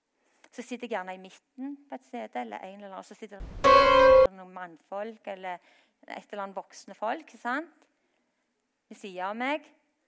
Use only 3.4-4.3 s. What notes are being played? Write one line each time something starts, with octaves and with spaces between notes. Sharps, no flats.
C#4 B4 C5